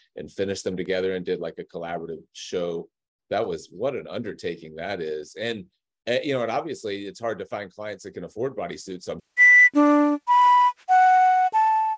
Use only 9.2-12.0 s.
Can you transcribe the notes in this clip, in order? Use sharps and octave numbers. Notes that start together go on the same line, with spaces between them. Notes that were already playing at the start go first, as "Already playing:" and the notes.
B6
D4
B5
F#5
A5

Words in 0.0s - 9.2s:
and finished them together and did like a collaborative show that was what an undertaking that is and you know and obviously it's hard to find clients that can afford bodysuits so i'm